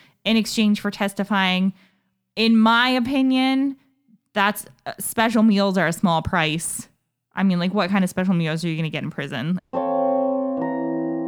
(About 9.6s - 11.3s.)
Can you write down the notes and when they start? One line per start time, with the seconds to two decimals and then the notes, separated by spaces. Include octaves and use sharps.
9.73 C4 A4 C#5 F5
10.57 E3 A#5